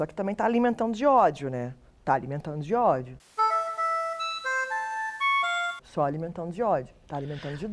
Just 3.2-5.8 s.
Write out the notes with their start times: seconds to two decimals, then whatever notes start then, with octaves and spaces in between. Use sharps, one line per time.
3.38 A4
3.50 E5
3.77 E5
4.19 E6
4.45 C5
4.71 A5
5.20 C#6
5.43 F5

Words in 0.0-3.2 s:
Só que também está alimentando de ódio, né? Está alimentando de ódio.